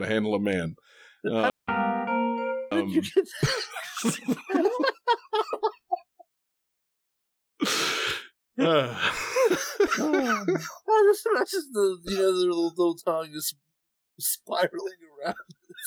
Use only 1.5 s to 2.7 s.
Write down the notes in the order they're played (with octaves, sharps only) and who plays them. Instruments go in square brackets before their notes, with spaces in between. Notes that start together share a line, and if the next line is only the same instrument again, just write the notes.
[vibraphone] G3 G#3 F5 [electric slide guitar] B3 G4 A#4
[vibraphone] A#3 C5 A5 [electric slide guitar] A#4
[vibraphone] C5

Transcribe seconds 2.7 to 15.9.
did you Um, get Uh, I just imagine the you know their little, little tongue just spiraling around.